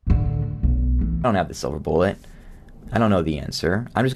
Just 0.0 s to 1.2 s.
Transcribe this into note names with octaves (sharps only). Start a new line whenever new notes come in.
A2 D3
B1
E3